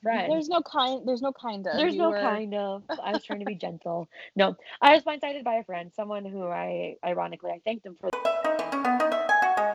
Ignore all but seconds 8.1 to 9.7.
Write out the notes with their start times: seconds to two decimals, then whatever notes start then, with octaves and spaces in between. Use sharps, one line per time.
8.13 B4
8.25 E5
8.44 D#4
8.59 E3
8.72 C#4
8.85 B3
9.00 D#4
9.12 E5
9.29 G#5
9.42 F#4
9.57 G#3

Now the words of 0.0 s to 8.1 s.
there's no kind there's no kind of. There's you no were... kind of. I was trying to be gentle. No i was blindsided by a friend someone who i ironically i thanked them for